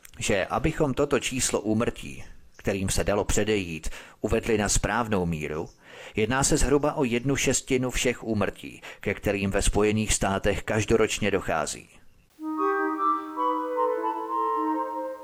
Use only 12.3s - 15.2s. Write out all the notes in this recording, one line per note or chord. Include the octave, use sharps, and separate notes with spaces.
D#4
G4 C#6 D#6
D#4
D#4 D6 E6
D#4
B4 B5 C#6
B4
A4 A#5 C6
E4
A5 B5
E4
A#5 C6
A4
D#4
C5
C5